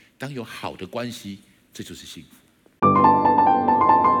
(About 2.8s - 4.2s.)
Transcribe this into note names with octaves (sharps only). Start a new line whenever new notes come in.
G1 G2 D3 G3 D6
C6
A5
A5
A5
G5
A5
C6
A5
C6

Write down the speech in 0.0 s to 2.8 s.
当有好的关系，这就是幸福，